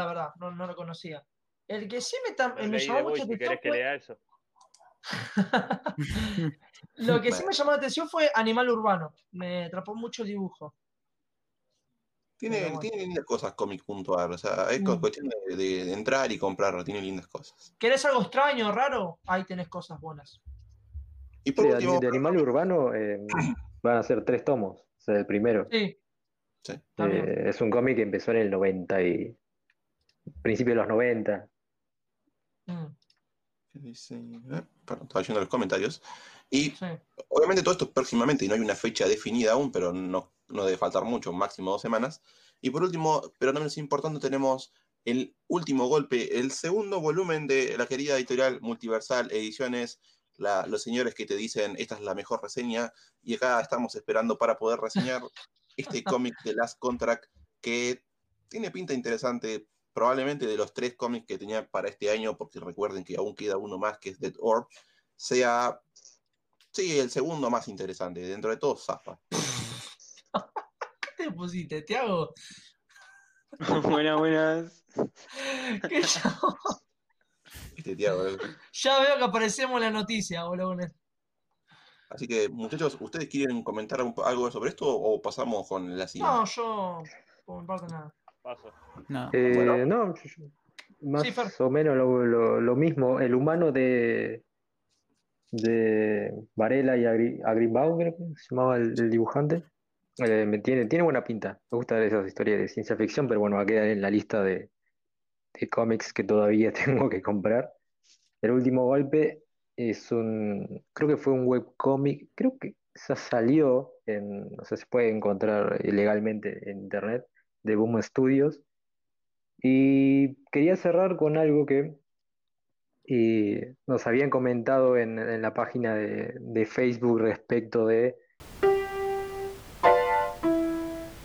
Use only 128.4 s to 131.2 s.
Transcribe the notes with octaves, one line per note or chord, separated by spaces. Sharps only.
G4
B4 D5 F5 A5 C6
E4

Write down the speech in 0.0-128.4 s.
verdad, no, no lo conocía. El que sí me, llamó mucho si atención querés que fue, lea eso. lo que sí me llamó la atención fue Animal Urbano, me atrapó mucho el dibujo. Tiene, bueno. tiene lindas cosas Comic.ar. O sea, es Mm. cuestión de entrar y comprarlo. Tiene lindas cosas. ¿Querés algo extraño, raro? Ahí tenés cosas buenas. Y por Sí, último, de Animal Urbano eh, van a ser tres tomos. O sea, el primero. Sí, sí. también. Eh, es un cómic que empezó en el 90 y. principio de los 90. Mm, ¿Qué dice? Eh, perdón, estaba leyendo los comentarios. Y sí. obviamente todo esto es próximamente y no hay una fecha definida aún, pero no, no debe faltar mucho, máximo dos semanas. Y por último, pero no menos importante, tenemos el último golpe, el segundo volumen de la querida editorial Multiversal Ediciones, la- los señores que te dicen esta es la mejor reseña, y acá estamos esperando para poder reseñar este cómic de Last Contract que tiene pinta interesante, probablemente de los tres cómics que tenía para este año, porque recuerden que aún queda uno más que es Dead Orb, sea, sí, el segundo más interesante, dentro de todo zafa. ¿Qué te pusiste, Tiago? buenas, buenas. Yo- eh. Ya veo que aparecemos en la noticia, boludo. Así que, muchachos, ¿ustedes quieren comentar algo sobre esto o pasamos con la siguiente? No, yo, parte, nada. Paso. No. Eh, Bueno. No, yo- yo- más Sí, o menos lo, lo- lo mismo. El humano de, de Varela y Agri, creo que se llamaba el, el dibujante. Eh, me tiene, tiene buena pinta. Me gustan esas historias de ciencia ficción, pero bueno, va a quedar en la lista de, de cómics que todavía tengo que comprar. El último golpe es un, creo que fue un webcómic, creo que se salió en, no sé, se puede encontrar ilegalmente en internet, de Boom Studios. Y quería cerrar con algo que eh, nos habían comentado en, la página de, de Facebook respecto de